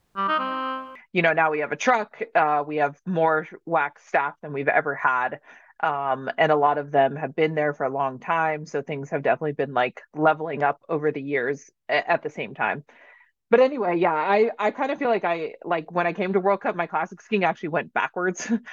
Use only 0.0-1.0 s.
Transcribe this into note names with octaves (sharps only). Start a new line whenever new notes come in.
G3
D#4
C4